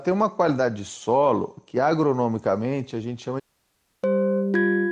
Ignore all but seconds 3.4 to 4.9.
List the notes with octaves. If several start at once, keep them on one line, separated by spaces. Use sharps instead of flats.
G3 C5
F4 G#6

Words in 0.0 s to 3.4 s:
tem uma qualidade de solo que agronomicamente a gente chama